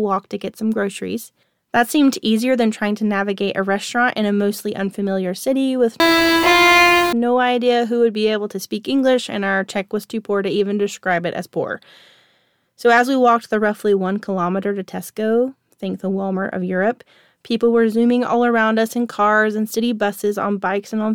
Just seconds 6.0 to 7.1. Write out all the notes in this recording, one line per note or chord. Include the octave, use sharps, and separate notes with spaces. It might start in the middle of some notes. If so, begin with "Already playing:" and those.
Already playing: E4
F4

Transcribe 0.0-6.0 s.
walk to get some groceries. That seemed easier than trying to navigate a restaurant in a mostly unfamiliar city with